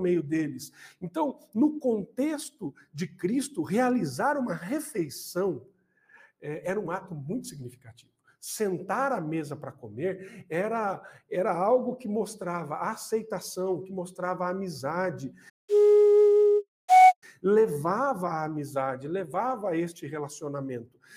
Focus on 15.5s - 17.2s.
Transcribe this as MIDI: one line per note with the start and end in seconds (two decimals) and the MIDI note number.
15.70 16.57 68
16.90 17.09 78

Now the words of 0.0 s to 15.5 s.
meio deles. Então, no contexto de Cristo, realizar uma refeição é, era um ato muito significativo sentar à mesa para comer era, era algo que mostrava aceitação, que mostrava amizade,